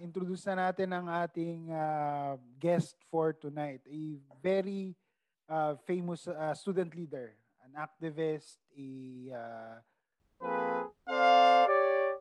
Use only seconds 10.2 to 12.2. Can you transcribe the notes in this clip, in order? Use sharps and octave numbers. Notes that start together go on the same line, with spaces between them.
F3 A#3 C4 G#4 A4 B4
C4 A4 C5 D5 F5
G4 C#5 D5